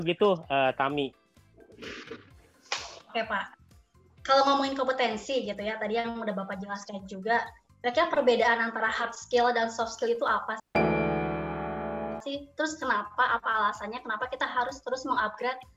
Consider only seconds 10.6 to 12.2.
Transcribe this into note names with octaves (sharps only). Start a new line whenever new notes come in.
D2 E3 G#3 A3 D4 D7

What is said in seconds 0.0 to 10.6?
begitu uh, Tami. Oke, Pak. Kalau ngomongin kompetensi gitu ya, tadi yang udah Bapak jelaskan juga, kira-kira perbedaan antara hard skill dan soft skill itu apa